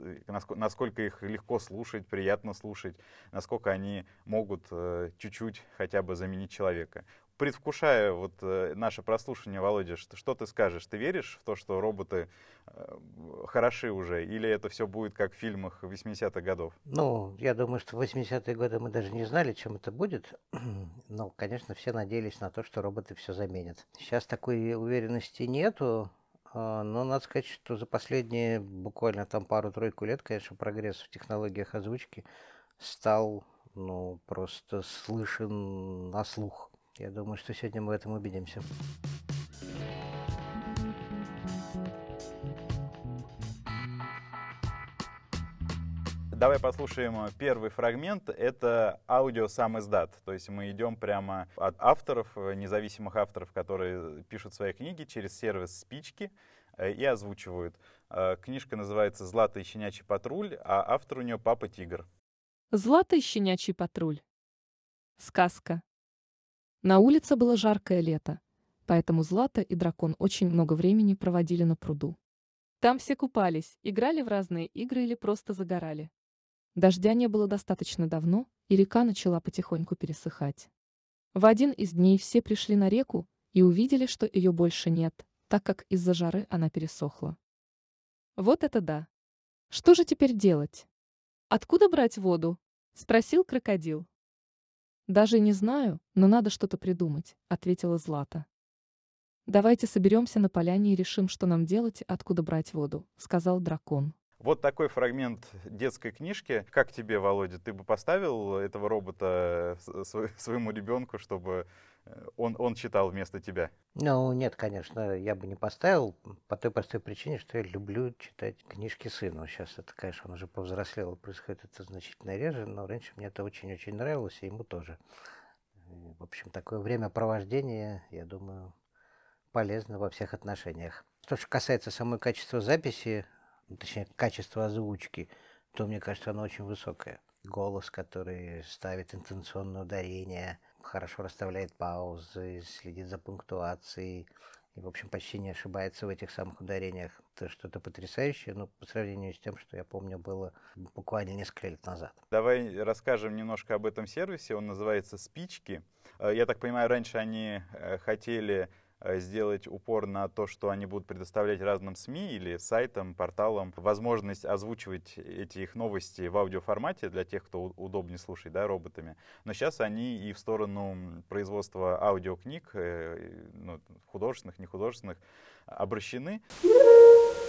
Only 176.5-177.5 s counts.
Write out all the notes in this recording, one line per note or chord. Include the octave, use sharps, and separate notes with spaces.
F4
A4
B4
C#5
A#4